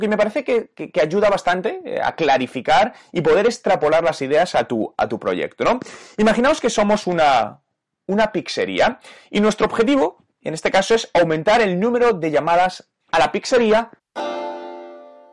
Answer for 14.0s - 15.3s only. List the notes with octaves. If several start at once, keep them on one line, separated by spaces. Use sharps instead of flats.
C4 D4 F4 G4 A4